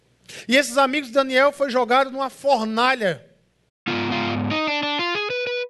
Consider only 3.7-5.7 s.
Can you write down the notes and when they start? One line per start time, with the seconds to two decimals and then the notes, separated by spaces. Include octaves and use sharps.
3.88 D#3 B3 F4
3.92 G#2
4.12 F4
4.51 D#4
4.67 D4
4.83 D4
4.99 F4
5.15 G#4
5.30 B4
5.47 B4